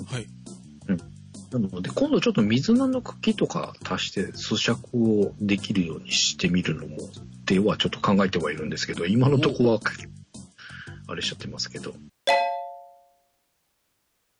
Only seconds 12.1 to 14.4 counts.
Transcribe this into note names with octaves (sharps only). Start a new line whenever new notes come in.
C#5 F5 A5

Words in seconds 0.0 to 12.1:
はい。なので、今度ちょっと水菜の茎とか足して咀嚼をできるようにしてみるのも、ではちょっと考えてはいるんですけど、今のとこは、あれしちゃってますけど。